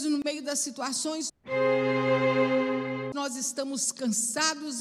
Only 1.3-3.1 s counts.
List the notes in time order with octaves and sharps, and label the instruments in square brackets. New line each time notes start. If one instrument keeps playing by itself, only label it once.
[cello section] C3 C4 G#4 C5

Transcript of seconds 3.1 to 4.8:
nós estamos cansados